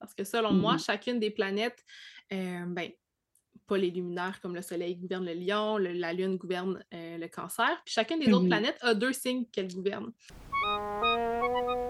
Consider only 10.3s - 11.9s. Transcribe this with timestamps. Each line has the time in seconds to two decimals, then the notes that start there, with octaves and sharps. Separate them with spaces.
10.52 C#6
10.63 G#3 D#6
11.02 A#3 D#6
11.41 B3 C#6
11.54 B5
11.67 D#6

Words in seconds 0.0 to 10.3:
Parce que selon moi, mm-hmm. chacune des planètes, ben, pas les luminaires comme le Soleil gouverne le lion, la Lune gouverne euh, le cancer. Puis chacune des autres mmh planètes a deux signes qu'elle gouverne.